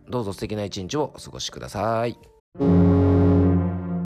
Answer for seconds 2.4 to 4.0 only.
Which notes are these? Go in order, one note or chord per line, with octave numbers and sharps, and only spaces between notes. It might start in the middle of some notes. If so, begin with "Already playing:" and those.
F#2 C#3 F3